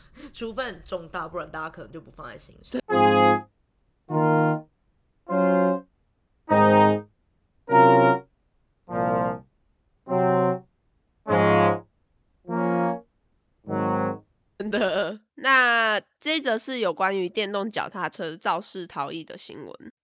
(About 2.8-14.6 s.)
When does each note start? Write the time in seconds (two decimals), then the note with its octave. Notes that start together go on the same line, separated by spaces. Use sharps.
2.91 G#2 F3 C4 F4 G#4
4.10 D#3 A#3 F4 A#4
5.29 F#3 C#4 F4 C5
6.49 G#2 D#3 G#3 C4 D#4
7.69 C3 F#3 C#4 F4 A#4
8.89 C2 A#2 F3
10.09 C3 F#3 C4
11.27 G#2 F3 G#3 C#4
12.47 F3 A#3 C#4
13.67 G#2 D#3 F#3 C4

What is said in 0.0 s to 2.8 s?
除非很重大，不然大家可能就不放在心上。